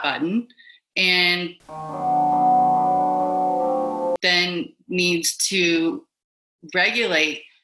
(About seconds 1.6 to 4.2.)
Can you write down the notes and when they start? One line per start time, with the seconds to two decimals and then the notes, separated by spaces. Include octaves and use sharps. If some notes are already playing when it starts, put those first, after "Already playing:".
1.69 D#3
1.89 F#3 B3 D4
2.11 D#3
2.31 F#3 B3 D4
2.54 D#3
2.74 F#3 B3 D4
2.97 D#3
3.18 F#3 B3 D4
3.38 F3
3.59 A3 D4 G4
3.81 F3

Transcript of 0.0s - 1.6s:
button and